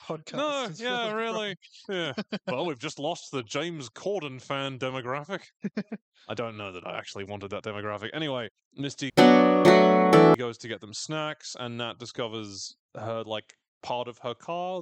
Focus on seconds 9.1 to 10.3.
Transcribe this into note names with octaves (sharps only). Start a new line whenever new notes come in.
F#3 B3 D4 F#4
F#3 A3 F#4
E3 D4 A4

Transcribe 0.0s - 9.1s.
podcast. No, yeah, really really. Yeah. Well, we've just lost the James Corden fan demographic. I don't know that I actually wanted that demographic. Anyway, Misty